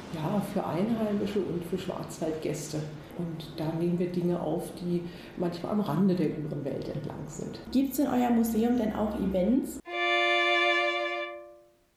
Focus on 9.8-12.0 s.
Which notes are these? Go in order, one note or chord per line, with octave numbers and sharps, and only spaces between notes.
F4 D5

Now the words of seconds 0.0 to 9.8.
ja, für Einheimische und für Schwarzwaldgäste. Und da nehmen wir Dinge auf, die manchmal am Rande der Uhrenwelt entlang sind. Gibt es in eurem Museum denn auch Events?